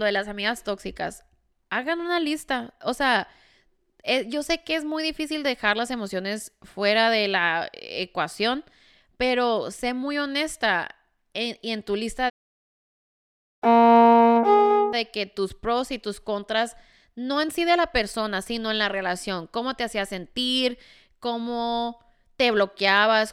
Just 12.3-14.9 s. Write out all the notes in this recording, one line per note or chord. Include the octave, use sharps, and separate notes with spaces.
A#3
G#4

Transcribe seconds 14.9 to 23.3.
de que tus pros y tus contras, no en sí de la persona, sino en la relación. Cómo te hacía sentir, cómo te bloqueabas,